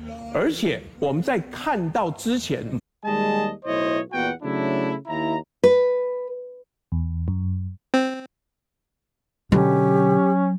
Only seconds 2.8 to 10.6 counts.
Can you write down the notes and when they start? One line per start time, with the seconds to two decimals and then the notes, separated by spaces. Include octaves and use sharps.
3.04 D#2 G3 G#3 G#4 D#5 A5
3.64 B1 A2 E4 C5 C#5 D#5
4.12 E2 A#2 B3 F#4 F#5 G5
4.43 C#3 F#3 A3 D4 E4
5.07 D#2 E4 A#5
5.64 B4
6.92 E2
7.28 F#2
7.94 C4
9.52 B2 D3 F#3 C#4 G4